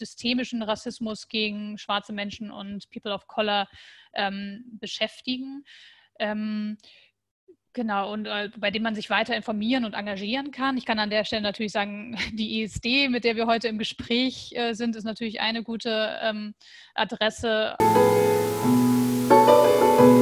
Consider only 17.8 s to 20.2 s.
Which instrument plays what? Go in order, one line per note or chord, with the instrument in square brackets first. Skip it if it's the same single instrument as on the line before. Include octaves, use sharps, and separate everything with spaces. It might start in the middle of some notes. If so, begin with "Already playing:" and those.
Already playing: [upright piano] A2 F3 G#4 A4
G#4 B4
B2
A4 C#5
B4 D5
G#4 B4
A4
B2 G#4 B4